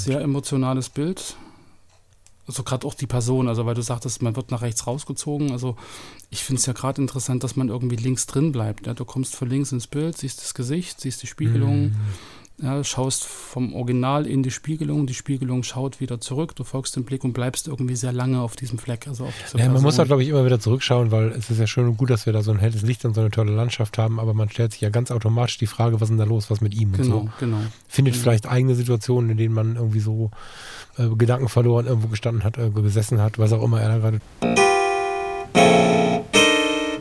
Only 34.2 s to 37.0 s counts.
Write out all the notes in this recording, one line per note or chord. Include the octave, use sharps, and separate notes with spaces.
A#1
F4 G4 B4
A#1 F2 A2 C#3 A3 C#5
D4 D#4 A4 A#4 C5 D#5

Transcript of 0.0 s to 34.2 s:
Sehr emotionales Bild. Also gerade auch die Person, also weil du sagtest, man wird nach rechts rausgezogen. Also ich finde es ja gerade interessant, dass man irgendwie links drin bleibt. Ja? Du kommst von links ins Bild, siehst das Gesicht, siehst die Spiegelung. Mhm ja, schaust vom Original in die Spiegelung, die Spiegelung schaut wieder zurück, du folgst dem Blick und bleibst irgendwie sehr lange auf diesem Fleck. Also auf ja, man muss da, glaube ich, immer wieder zurückschauen, weil es ist ja schön und gut, dass wir da so ein helles Licht und so eine tolle Landschaft haben, aber man stellt sich ja ganz automatisch die Frage, was ist denn da los, was mit ihm genau, und so. Genau. Findet genau. vielleicht eigene Situationen, in denen man irgendwie so äh, Gedanken verloren irgendwo gestanden hat, äh, gesessen hat, was auch immer er da gerade